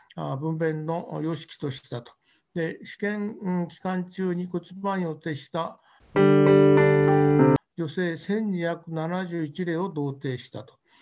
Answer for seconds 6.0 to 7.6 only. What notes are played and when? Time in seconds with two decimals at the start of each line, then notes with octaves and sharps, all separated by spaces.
6.16 D3 G3
6.46 G3
6.77 D4
7.08 G4
7.39 C3